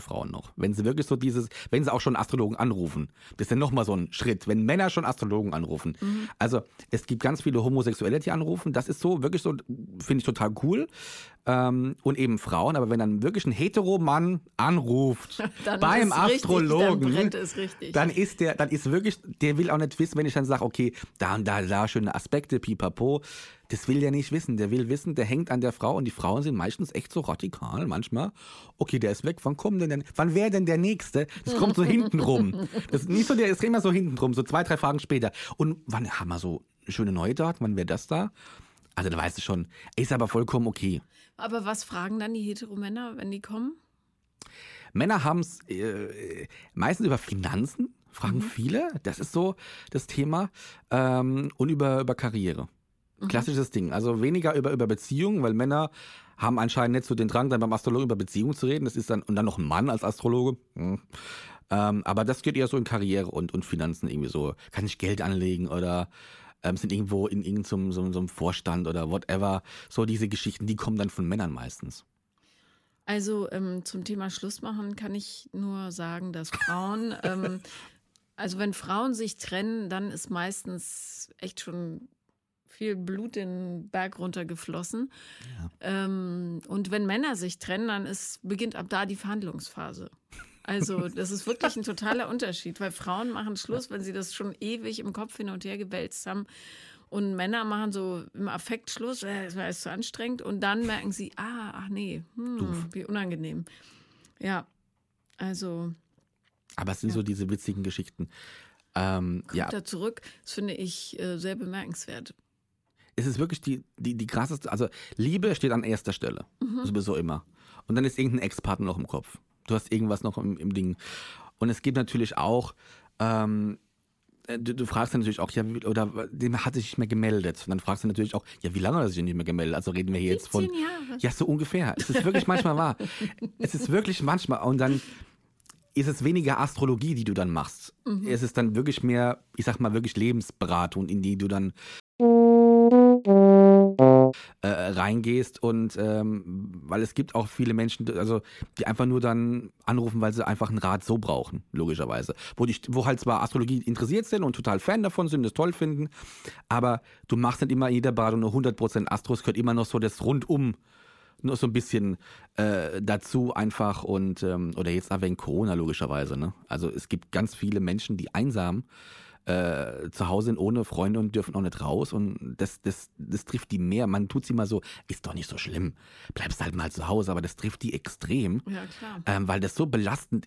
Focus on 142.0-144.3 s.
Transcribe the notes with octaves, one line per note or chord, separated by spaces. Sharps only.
A#3
B3
G3
C3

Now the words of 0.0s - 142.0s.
Frauen noch. Wenn sie wirklich so dieses, wenn sie auch schon Astrologen anrufen, das ist ja nochmal so ein Schritt, wenn Männer schon Astrologen anrufen. Also es gibt ganz viele Homosexuelle, die anrufen, das ist so, wirklich so, finde ich total cool. ähm, und eben Frauen. Aber wenn dann wirklich ein Hetero-Mann anruft beim Astrologen, richtig, dann, dann, ist der, dann ist wirklich, der will auch nicht wissen, wenn ich dann sage, okay, da und da, da schöne Aspekte, pipapo. Das will der nicht wissen. Der will wissen, der hängt an der Frau und die Frauen sind meistens echt so radikal manchmal. Okay, der ist weg. Wann kommt denn denn? Wann wäre denn der nächste? Das kommt so hinten rum. Das ist nicht so der, ist immer so hinten rum, so zwei, drei Fragen später. Und wann haben wir so schöne neue Daten? Wann wäre das da? Also da weißt du schon, ist aber vollkommen okay. Aber was fragen dann die Heteromänner, wenn die kommen? Männer haben es äh, meistens über Finanzen, fragen mhm. viele. Das ist so das Thema. Ähm, und über, über Karriere. Mhm. Klassisches Ding. Also weniger über, über Beziehungen, weil Männer haben anscheinend nicht so den Drang, dann beim Astrologen über Beziehungen zu reden. Das ist dann, und dann noch ein Mann als Astrologe. Hm. Ähm, aber das geht eher so in Karriere und, und Finanzen irgendwie so. Kann ich Geld anlegen oder ähm, sind irgendwo in irgendeinem so, so einem Vorstand oder whatever. So diese Geschichten, die kommen dann von Männern meistens. Also ähm, zum Thema Schluss machen kann ich nur sagen, dass Frauen, ähm, also wenn Frauen sich trennen, dann ist meistens echt schon viel Blut den Berg runtergeflossen. Ja. Ähm, und wenn Männer sich trennen, dann ist, beginnt ab da die Verhandlungsphase. Also das ist wirklich ein totaler Unterschied, weil Frauen machen Schluss, wenn sie das schon ewig im Kopf hin und her gewälzt haben. Und Männer machen so im Affekt Schluss, äh, das war alles zu anstrengend. Und dann merken sie, ah, ach nee, hm, wie unangenehm. Ja, also. Aber es sind ja. so diese witzigen Geschichten. Ähm, Kommt ja. da zurück, das finde ich äh, sehr bemerkenswert. Es ist wirklich die, die, die krasseste, also Liebe steht an erster Stelle. Mhm. Sowieso immer. Und dann ist irgendein Ex-Partner noch im Kopf du hast irgendwas noch im, im Ding. Und es gibt natürlich auch, ähm, du, du fragst dann natürlich auch, ja, oder dem hat sich nicht mehr gemeldet. Und dann fragst du natürlich auch, ja, wie lange hat er sich nicht mehr gemeldet? Also reden wir hier jetzt von. Jahre. Ja, so ungefähr. Es ist wirklich manchmal wahr. Es ist wirklich manchmal. Und dann ist es weniger Astrologie, die du dann machst. Mhm. Es ist dann wirklich mehr, ich sag mal, wirklich Lebensberatung, in die du dann